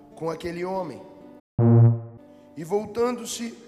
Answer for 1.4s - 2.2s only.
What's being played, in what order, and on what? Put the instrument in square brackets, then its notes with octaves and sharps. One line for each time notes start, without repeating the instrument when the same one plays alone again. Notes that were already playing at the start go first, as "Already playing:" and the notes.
[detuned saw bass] A#2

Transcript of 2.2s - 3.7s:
e, voltando-se